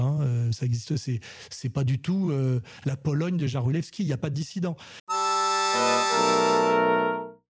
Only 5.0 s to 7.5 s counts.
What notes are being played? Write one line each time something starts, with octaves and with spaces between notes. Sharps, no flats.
G3 A5 E6
A#2 B4 D#5
B1 A3 A#4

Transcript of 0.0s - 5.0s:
Hein. Ça existe. C'est c'est pas du tout la Pologne de Jarulewski il n'y a pas de dissidents.